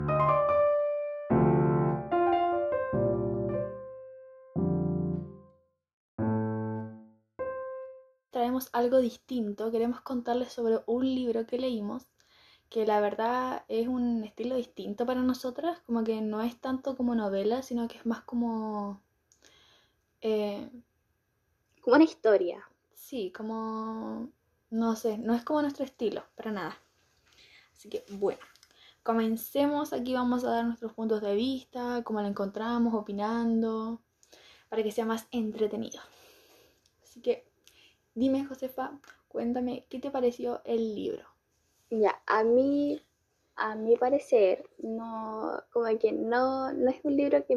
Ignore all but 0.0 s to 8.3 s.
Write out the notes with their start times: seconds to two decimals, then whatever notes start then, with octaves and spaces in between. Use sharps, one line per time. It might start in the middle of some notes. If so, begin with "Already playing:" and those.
Already playing: D2
0.08 D#5 D#6
0.20 C6
0.28 D5 D6
0.49 D5 D6
1.30 D2 C3 F3 A3
2.12 F4 F5
2.26 G5
2.32 F4 F5
2.52 D5
2.72 C5
2.93 C2 A#2 G3 D5
3.13 D5
3.34 D5
3.49 D5
3.54 C5
4.56 F2 D3 G3
6.18 A2 A3
7.39 C5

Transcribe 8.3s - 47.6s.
traemos algo distinto. Queremos contarles sobre un libro que leímos, que la verdad es un estilo distinto para nosotras, como que no es tanto como novela, sino que es más como... eh, Como una historia. Sí, como... No sé, no es como nuestro estilo, para nada. Así que bueno, comencemos. Aquí vamos a dar nuestros puntos de vista, cómo lo encontramos, opinando, para que sea más entretenido. Así que dime, Josefa, cuéntame, ¿qué te pareció el libro? Ya, a mí, a mi parecer, no, como que no, no es un libro que